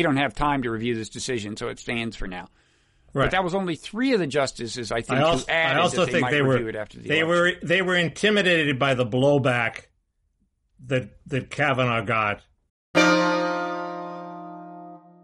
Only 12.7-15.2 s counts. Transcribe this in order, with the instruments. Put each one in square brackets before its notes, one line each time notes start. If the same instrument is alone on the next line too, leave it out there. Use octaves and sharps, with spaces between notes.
[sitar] F3 D#4 D5